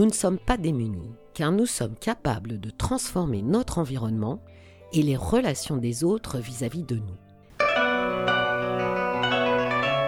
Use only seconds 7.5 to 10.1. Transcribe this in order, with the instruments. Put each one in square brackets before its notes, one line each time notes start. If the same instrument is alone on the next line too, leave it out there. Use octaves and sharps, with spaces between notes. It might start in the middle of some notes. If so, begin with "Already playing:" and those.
[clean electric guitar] D5
E5
B3 D5 F#5
F#3
B2
B2 D5 F#5
B2
F#3
B3
B3
B2
F#5
B3 C#5 E5
B2 B4
C#5
B3
D5
C#3 C#5 E5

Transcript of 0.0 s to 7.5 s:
ne sommes pas démunis, car nous sommes capables de transformer notre environnement et les relations des autres vis-à-vis de nous